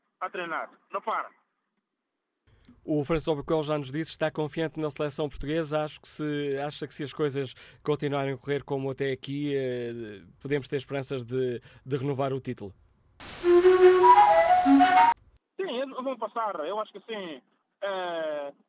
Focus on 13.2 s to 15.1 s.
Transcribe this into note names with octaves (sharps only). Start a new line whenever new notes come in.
F4
F#4
F#4
B5
G#5
E5
F#5
C#4
F#5
A#5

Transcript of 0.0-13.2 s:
a treinar. Não para. O Francisco Albuquerque já nos disse está confiante na seleção portuguesa. Acho que se, acha que se as coisas continuarem a correr como até aqui, eh, podemos ter esperanças de, de renovar o título.